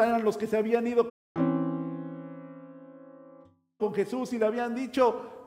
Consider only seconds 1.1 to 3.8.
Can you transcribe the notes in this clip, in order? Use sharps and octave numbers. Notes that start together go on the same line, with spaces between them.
E3 C4 C#4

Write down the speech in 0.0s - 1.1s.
eran los que se habían ido